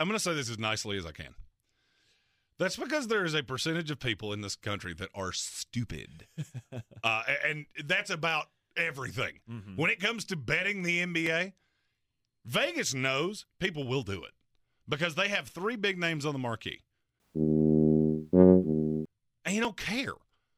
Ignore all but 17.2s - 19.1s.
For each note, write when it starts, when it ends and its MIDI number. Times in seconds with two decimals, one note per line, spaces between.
17.36 18.18 39
18.33 18.57 42
18.65 19.01 39